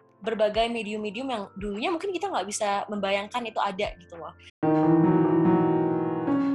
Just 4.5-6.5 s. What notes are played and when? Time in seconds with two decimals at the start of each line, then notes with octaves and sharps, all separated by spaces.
4.63 D#3
4.83 E3
5.04 F#3
5.25 E3
5.45 F#3
6.27 C#4